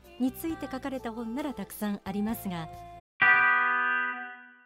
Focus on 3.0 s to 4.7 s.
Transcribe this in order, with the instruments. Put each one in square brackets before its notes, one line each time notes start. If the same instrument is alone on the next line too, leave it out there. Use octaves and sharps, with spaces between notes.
[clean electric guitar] B3 G4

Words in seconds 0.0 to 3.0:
について書かれた本ならたくさんありますが